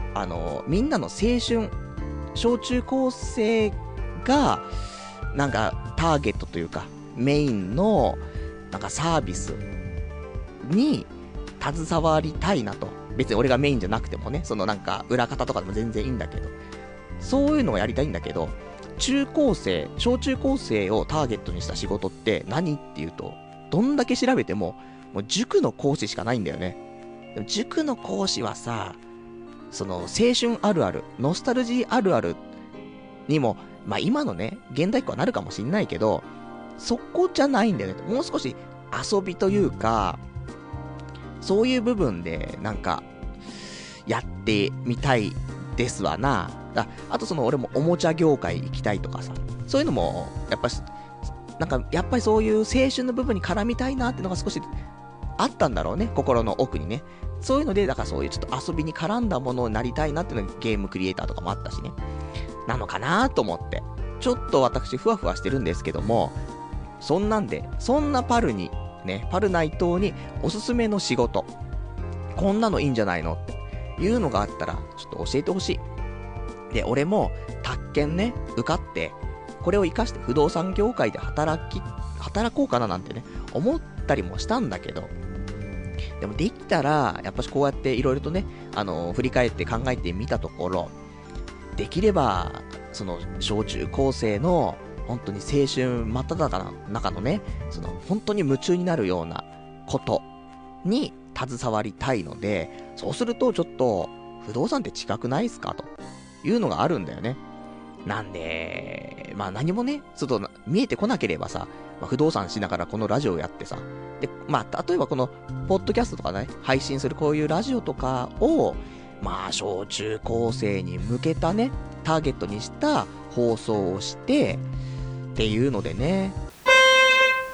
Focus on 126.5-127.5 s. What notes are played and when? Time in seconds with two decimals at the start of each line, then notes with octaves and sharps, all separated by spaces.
126.67 C5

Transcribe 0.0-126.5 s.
あの、みんなの青春、小中高生が、なんか、ターゲットというか、メインの、なんかサービスに携わりたいなと。別に俺がメインじゃなくてもね、そのなんか裏方とかでも全然いいんだけど、そういうのをやりたいんだけど、中高生、小中高生をターゲットにした仕事って何っていうと、どんだけ調べても、もう塾の講師しかないんだよね。でも塾の講師はさ、その青春あるある、ノスタルジーあるあるにも、まあ今のね、現代っ子はなるかもしんないけど、そこじゃないんだよね。もう少し遊びというか、そういう部分で、なんか、やってみたいですわな。ああとその俺もおもちゃ業界行きたいとかさ、そういうのも、やっぱなんか、やっぱりそういう青春の部分に絡みたいなってのが少しあったんだろうね、心の奥にね。そういうので、だからそういうちょっと遊びに絡んだものになりたいなっていうのがゲームクリエイターとかもあったしね。なのかなと思って。ちょっと私ふわふわしてるんですけども、そんなんで、そんなパルにね、パルナイトにおすすめの仕事、こんなのいいんじゃないの？っていうのがあったら、ちょっと教えてほしい。で、俺も、宅建ね、受かって、これを活かして不動産業界で働き、働こうかななんてね、思ったりもしたんだけど、でもできたら、やっぱしこうやっていろいろとね、あの、振り返って考えてみたところ、できれば、その、小中高生の本当に青春真っ只中の中のね、その本当に夢中になるようなことに携わりたいので、そうするとちょっと不動産って近くないっすかというのがあるんだよね。なんで、まあ何もね、ちょっと見えてこなければさ、まあ、不動産しながらこのラジオをやってさ、で、まあ例えばこの、ポッドキャストとかね、配信するこういうラジオとかを、まあ小中高生に向けたね、ターゲットにした放送をして、っていうのでね、